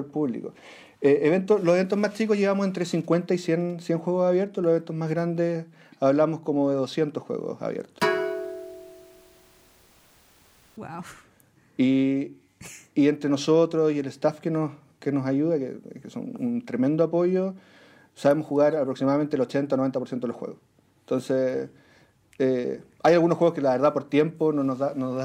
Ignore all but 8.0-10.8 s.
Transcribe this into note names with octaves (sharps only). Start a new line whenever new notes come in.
E4 F#4 G#4